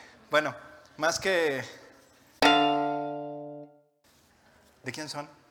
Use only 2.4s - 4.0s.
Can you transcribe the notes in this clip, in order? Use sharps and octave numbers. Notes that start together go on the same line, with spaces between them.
D3 F5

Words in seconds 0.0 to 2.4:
bueno, más que...